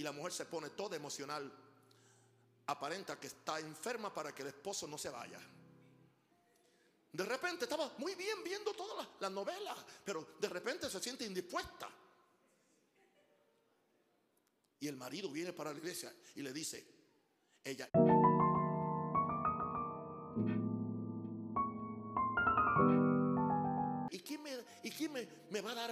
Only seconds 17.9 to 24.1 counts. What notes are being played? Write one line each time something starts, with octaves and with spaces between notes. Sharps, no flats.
D#3 F#3 A#3 E5
A5
B5
C6
C6
C#6
D6
D#6
D#6
D6
A2 F3 G#3 B3
C#6
C6
F6
E6
D#6
D6
D#3 G3 B3 C#6
A5
G#5
G5
G#5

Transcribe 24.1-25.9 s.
¿y quién me, y quién me, me va a dar